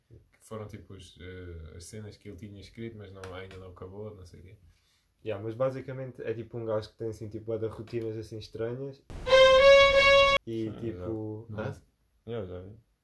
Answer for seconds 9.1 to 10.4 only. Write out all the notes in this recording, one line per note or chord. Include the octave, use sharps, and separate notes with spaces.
C5
C#5
C#5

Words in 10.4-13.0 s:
e Sim, tipo. Não. Hã? yeah, já vi.